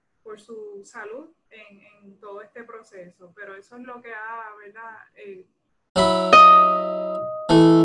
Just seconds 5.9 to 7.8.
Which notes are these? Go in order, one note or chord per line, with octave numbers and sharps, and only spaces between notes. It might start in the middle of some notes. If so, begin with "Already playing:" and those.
F#3 E4 B5
D#5
E3 A3